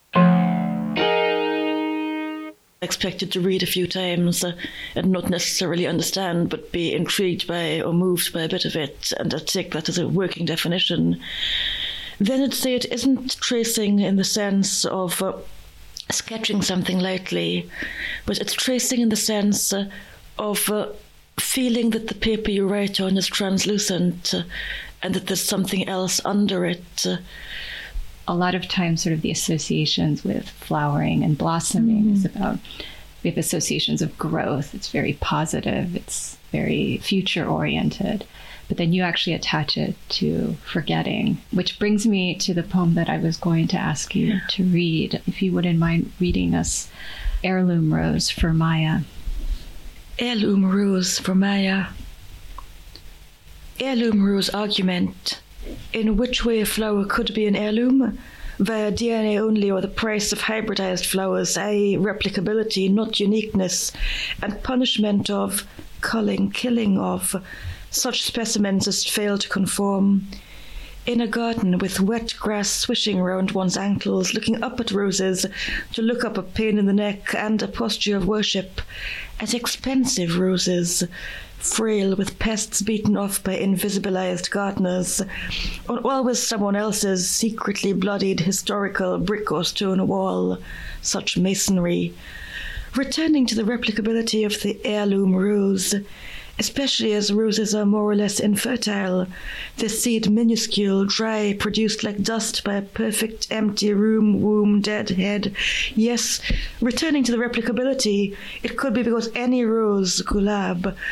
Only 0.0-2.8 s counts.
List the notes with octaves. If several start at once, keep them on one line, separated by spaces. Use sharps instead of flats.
D2 F3
D#4 G#4 A#4 F#5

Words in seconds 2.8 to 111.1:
expected to read a few times uh, and not necessarily understand, but be intrigued by or moved by a bit of it, and I take that as a working definition, then I'd say it isn't tracing in the sense of uh, sketching something lightly, but it's tracing in the sense uh, of uh, feeling that the paper you write on is translucent and that there's something else under it a lot of times sort of the associations with flowering and blossoming mm-hmm. is about we have associations of growth it's very positive it's very future oriented but then you actually attach it to forgetting which brings me to the poem that i was going to ask you to read if you wouldn't mind reading us heirloom rose for maya Heirloom rose for Maya. Heirloom rose argument. In which way a flower could be an heirloom? Via DNA only or the price of hybridized flowers, i.e., replicability, not uniqueness, and punishment of culling, killing of such specimens as fail to conform. In a garden with wet grass swishing round one's ankles, looking up at roses to look up a pain in the neck and a posture of worship, at expensive roses, frail with pests beaten off by invisibilized gardeners, or always someone else's secretly bloodied historical brick or stone wall, such masonry. Returning to the replicability of the heirloom rose, especially as roses are more or less infertile, the seed minuscule, dry, produced like dust by a perfect empty room, womb, dead head. Yes, returning to the replicability, it could be because any rose, gulab,